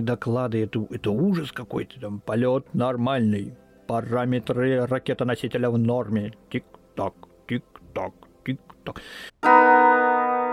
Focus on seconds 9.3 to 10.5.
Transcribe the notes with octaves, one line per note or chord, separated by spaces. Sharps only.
B3 D#4 A#4